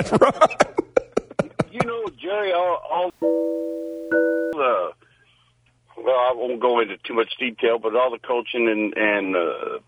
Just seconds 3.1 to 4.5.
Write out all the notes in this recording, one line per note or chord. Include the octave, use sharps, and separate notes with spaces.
E4 B4 D5
E4 B4 D5 F#6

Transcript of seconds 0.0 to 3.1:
to run. you know, Jerry, all, all